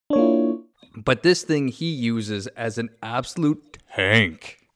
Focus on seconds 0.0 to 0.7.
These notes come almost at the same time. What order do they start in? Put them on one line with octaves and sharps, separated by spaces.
D4 C#5 A#3 F4 E4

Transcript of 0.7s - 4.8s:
But this thing he uses as an absolute tank.